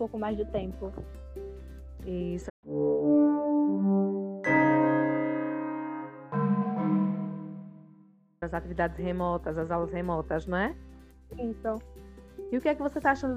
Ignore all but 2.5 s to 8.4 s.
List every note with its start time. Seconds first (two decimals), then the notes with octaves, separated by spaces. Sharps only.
2.66 D2
3.02 D4
3.67 G3
4.44 C#3 D#4 C5 G#6 B6
6.32 D3 G3 G#3
6.61 A3
6.76 D#3 G3 D#4